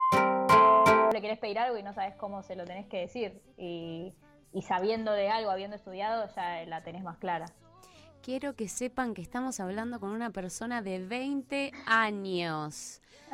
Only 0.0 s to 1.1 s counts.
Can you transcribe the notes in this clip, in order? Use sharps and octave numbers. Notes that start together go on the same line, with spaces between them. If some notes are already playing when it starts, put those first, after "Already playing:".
Already playing: C6
G3 C4 G4 A#4
A3 E4 G4 A#4 C6
A3 E4 G4 A#4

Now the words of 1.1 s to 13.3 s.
le querés pedir algo y no sabes cómo se lo tenés que decir. Y, y sabiendo de algo, habiendo estudiado, ya la tenés más clara quiero que sepan que estamos hablando con una persona de 20 años.